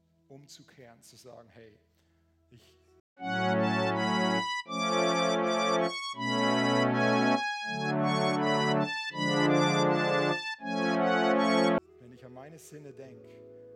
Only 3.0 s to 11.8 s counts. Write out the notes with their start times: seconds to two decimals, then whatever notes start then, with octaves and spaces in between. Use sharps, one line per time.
3.19 A2 F#3 C#4 F#5
3.57 A5
3.93 B5
4.68 F3 A3 C#4 D6
5.42 D6
5.79 C#6
6.16 B2 A3 C#4 B5
6.90 G#5
7.64 D3 F#3 A3
8.02 C#6
8.39 B5
8.76 A5
9.12 D3 F3 G#3 D4 B5
9.49 D6
9.87 A5
10.61 F3 A3 C#4 G#5
10.98 F#5
11.35 C#6